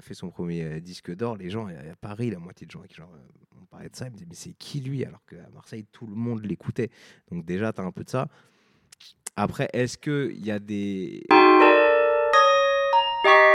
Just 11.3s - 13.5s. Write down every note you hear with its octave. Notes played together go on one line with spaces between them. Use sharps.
D#4 F#4 G#4 G5 C6
A4 A#4 D5 A5
C#5 D#6 A#6
A#5
G4 D#5 G5 C#6 B6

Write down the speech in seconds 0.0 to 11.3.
fait son premier euh, disque d'or, les gens à Paris, la moitié de gens qui genre, euh, on parlait de ça, ils me disaient mais c'est qui lui Alors qu'à Marseille, tout le monde l'écoutait. Donc déjà, tu as un peu de ça. Après, est-ce qu'il y a des.